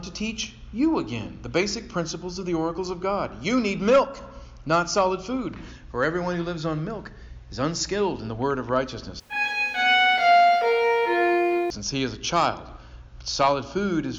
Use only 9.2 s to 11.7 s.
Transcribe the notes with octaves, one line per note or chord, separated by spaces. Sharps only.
G#5
F#5
F5
A#4
F4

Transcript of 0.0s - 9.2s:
to teach you again the basic principles of the oracles of God. You need milk, not solid food. For everyone who lives on milk is unskilled in the word of righteousness,